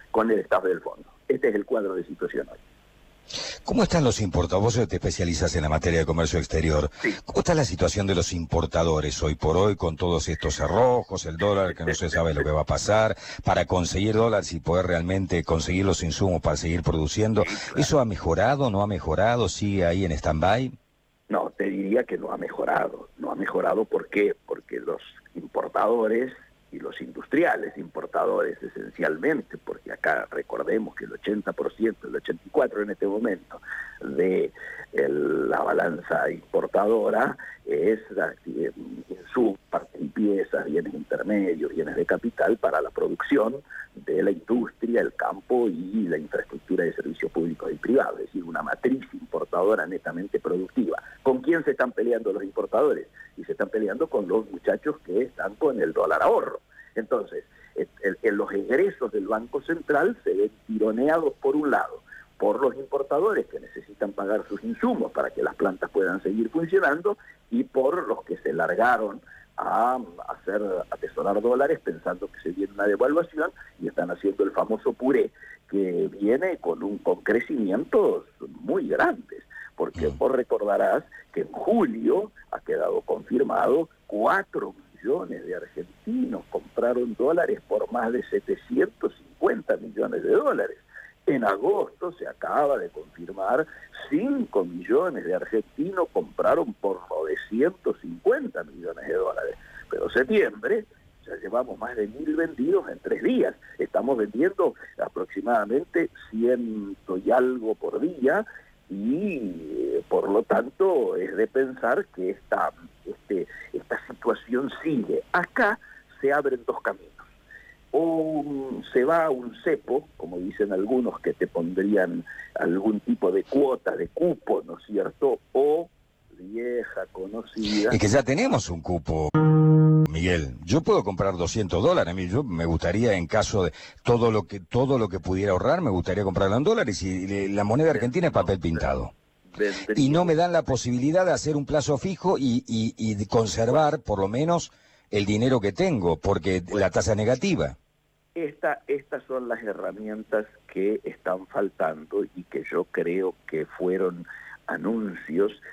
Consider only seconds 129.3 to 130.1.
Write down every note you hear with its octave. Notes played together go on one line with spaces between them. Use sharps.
D#3